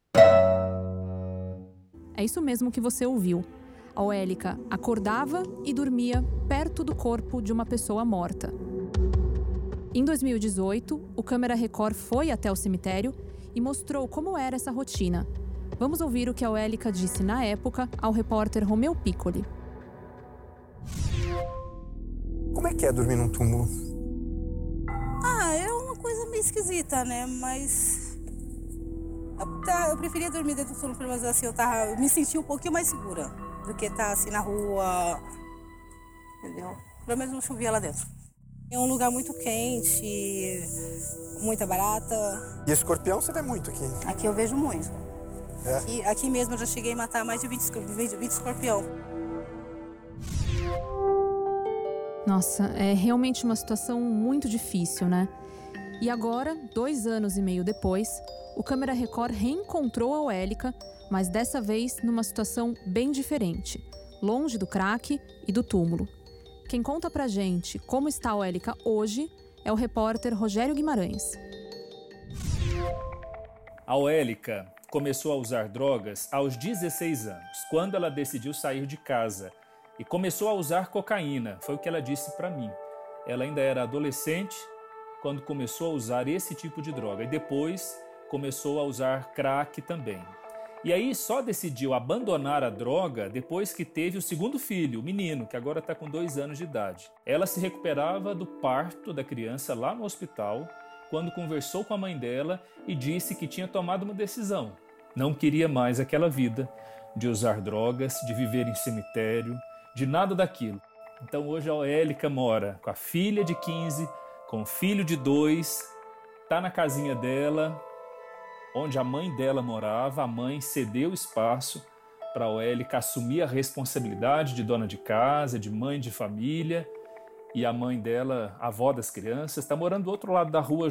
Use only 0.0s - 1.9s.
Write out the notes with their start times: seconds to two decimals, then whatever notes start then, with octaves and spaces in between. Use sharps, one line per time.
0.15 F#2 E5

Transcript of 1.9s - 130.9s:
É isso mesmo que você ouviu. A Oélica acordava e dormia perto do corpo de uma pessoa morta. Em 2018, o Câmera Record foi até o cemitério e mostrou como era essa rotina. Vamos ouvir o que a Oélica disse na época ao repórter Romeu Piccoli. Como é que é dormir num túmulo? Ah, é uma coisa meio esquisita, né? Mas. Eu, tá, eu preferia dormir dentro do túmulo, mas assim, eu, tava, eu me senti um pouquinho mais segura do que estar tá, assim na rua. Entendeu? Pelo menos não chovia lá dentro. É um lugar muito quente, muita barata. E escorpião você vê muito aqui? Aqui eu vejo muito. É? Aqui, aqui mesmo eu já cheguei a matar mais de 20, 20 escorpião. Nossa, é realmente uma situação muito difícil, né? E agora, dois anos e meio depois, o Câmera Record reencontrou a Oélica, mas dessa vez numa situação bem diferente, longe do crack e do túmulo. Quem conta pra gente como está a Oélica hoje é o repórter Rogério Guimarães. A Oélica começou a usar drogas aos 16 anos, quando ela decidiu sair de casa e começou a usar cocaína, foi o que ela disse para mim. Ela ainda era adolescente quando começou a usar esse tipo de droga e depois começou a usar crack também. E aí só decidiu abandonar a droga depois que teve o segundo filho, o menino, que agora está com dois anos de idade. Ela se recuperava do parto da criança lá no hospital quando conversou com a mãe dela e disse que tinha tomado uma decisão. Não queria mais aquela vida de usar drogas, de viver em cemitério, de nada daquilo. Então hoje a Oélica mora com a filha de 15, com o filho de 2, tá na casinha dela, onde a mãe dela morava. A mãe cedeu espaço para a Oélica assumir a responsabilidade de dona de casa, de mãe de família. E a mãe dela, a avó das crianças, está morando do outro lado da rua